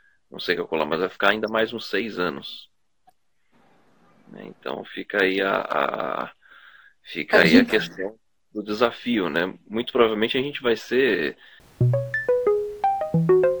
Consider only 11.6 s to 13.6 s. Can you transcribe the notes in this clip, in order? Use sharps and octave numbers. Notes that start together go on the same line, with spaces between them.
B2
C#5
A6
B4
G#4
G5
D#5
E3
F#4
C5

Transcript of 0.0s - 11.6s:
não sei calcular, mas vai ficar ainda mais uns seis anos. Né? Então fica aí a, a fica aí a questão do desafio, né? Muito provavelmente a gente vai ser